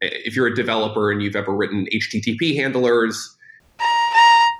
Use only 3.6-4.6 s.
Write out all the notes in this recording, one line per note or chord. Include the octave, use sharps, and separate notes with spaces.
A#5
A#5